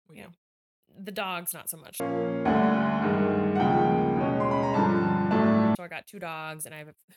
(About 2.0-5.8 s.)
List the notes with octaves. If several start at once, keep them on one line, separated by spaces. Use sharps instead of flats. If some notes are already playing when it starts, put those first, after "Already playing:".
Already playing: A#2 F3 A#3 C#4 F5
D2 D3 G3 F#5
G2 D#3 G#3
F#5
D#2 C#3 F3 G#3 G5
B2 G#3 C#4
C6
B5
A#5
G2 D3 F3 A5
A2 F#3 A3 D4 A5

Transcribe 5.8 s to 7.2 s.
So I got two dogs and I have,